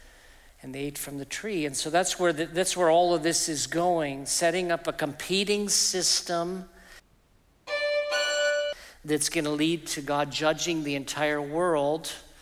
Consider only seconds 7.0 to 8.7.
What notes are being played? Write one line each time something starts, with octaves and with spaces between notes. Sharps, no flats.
D5
D5 F#6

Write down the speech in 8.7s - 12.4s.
that's going to lead to God judging the entire world